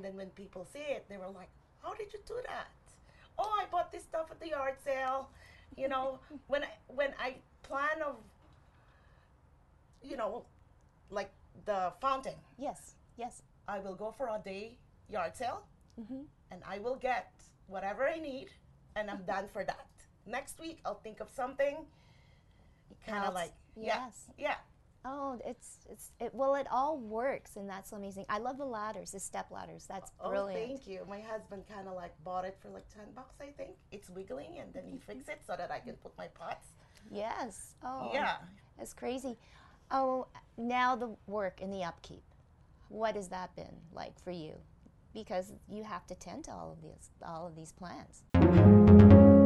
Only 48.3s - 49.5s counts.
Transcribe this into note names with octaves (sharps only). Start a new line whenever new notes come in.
F2
F#2 F3
G#2
G#3
F#2 G#3
G2
F#2 C#4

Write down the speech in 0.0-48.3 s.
then when people see it, they were like, how did you do that? Oh, I bought this stuff at the yard sale. You know, when I when I plan of, you know, like the fountain, Yes. Yes. I will go for a day yard sale, Mm-hmm. and I will get whatever I need, and I'm done for that. Next week, I'll think of something. Kind of like, yeah, Yes. yeah. Oh, it's it's it. Well, it all works, and that's amazing. I love the ladders, the step ladders. That's brilliant. Oh, thank you. My husband kind of like bought it for like 10 bucks, I think. It's wiggling and then he fixed it so that I can put my pots. Yes. Oh. Yeah. That's crazy. Oh, now the work and the upkeep. What has that been like for you? Because you have to tend to all of these all of these plants